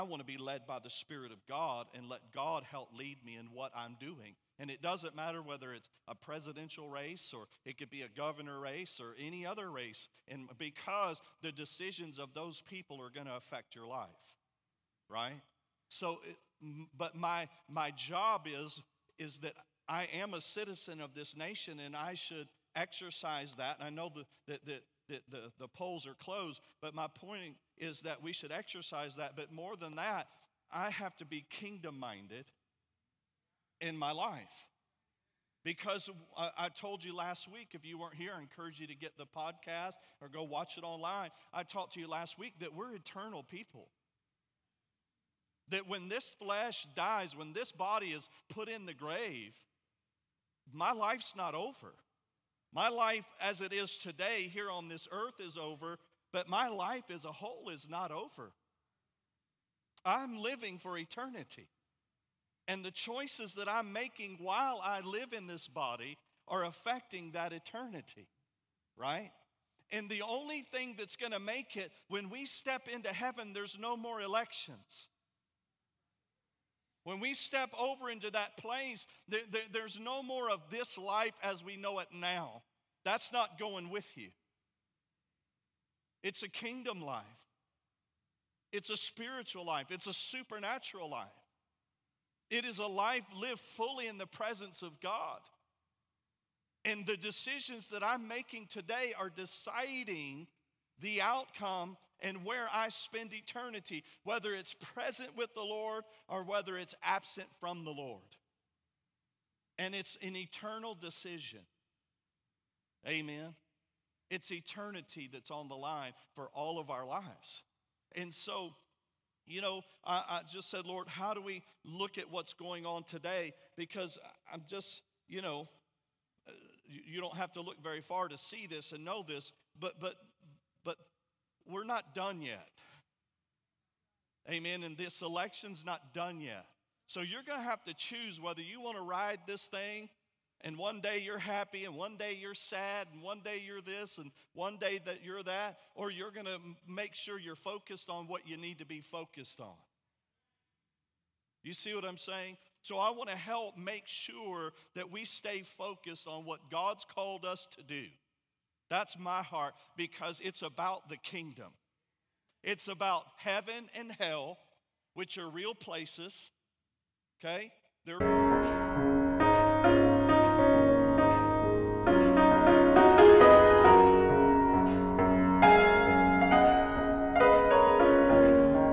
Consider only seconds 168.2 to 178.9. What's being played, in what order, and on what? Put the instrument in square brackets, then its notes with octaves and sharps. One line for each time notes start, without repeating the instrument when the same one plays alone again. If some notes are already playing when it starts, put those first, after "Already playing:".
Already playing: [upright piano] F#2 G#3 C#4
C#2
C#3
G#2 D#4
G#2 C#4 F4
F3 D#4
C#4
D#2
C#4
G#2 D#4
G#3
F#3 C#4 F4
D#4
C#2
C#4 F4
F2 D#4 F#4
F4 G#4
F2 B4 D#5
F#2 F#4 A#4
C#3
F#2
F#2
G#3 F5 G#5
F#2
F5
C#2 D#5 F#5
C#2
F5
G#3 B4 D#5
A#4 C#5
G#3
C#4 F4
D#2 C#4 F4
D#3